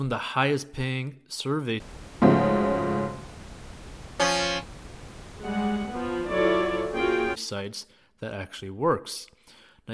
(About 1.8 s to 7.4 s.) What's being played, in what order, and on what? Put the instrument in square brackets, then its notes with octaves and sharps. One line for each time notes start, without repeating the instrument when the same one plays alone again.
[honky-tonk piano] G#2 C#3 F3 A3 C#4 F#4
[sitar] F3 C#4
[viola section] G3 G#3 F#5
F3 B3
F#3 E4 F4 A4 C#5 D5
A#3 C#4 F4 F#4 G#4 G5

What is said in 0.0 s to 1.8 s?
one of the highest paying survey